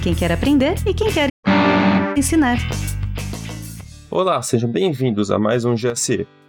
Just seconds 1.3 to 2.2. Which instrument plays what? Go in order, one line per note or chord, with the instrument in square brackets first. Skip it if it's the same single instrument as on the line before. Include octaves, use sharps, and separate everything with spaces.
[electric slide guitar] F#2 A#2 [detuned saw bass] G3 [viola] D4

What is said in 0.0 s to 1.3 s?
quem quer aprender e quem quer